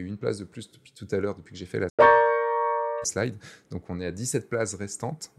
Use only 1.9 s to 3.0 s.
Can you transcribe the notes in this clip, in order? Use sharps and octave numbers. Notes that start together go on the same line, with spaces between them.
A#4 D5 A#5 C#6 G6 A6